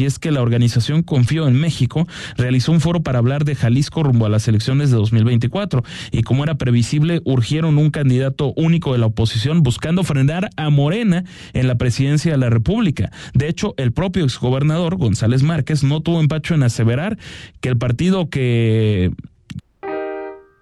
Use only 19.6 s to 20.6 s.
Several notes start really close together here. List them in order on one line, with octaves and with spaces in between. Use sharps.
G4 D#4 A#4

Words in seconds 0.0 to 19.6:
Y es que la organización Confío en México realizó un foro para hablar de Jalisco rumbo a las elecciones de 2024. Y como era previsible, urgieron un candidato único de la oposición buscando frenar a Morena en la presidencia de la República. De hecho, el propio exgobernador González Márquez no tuvo empacho en aseverar que el partido que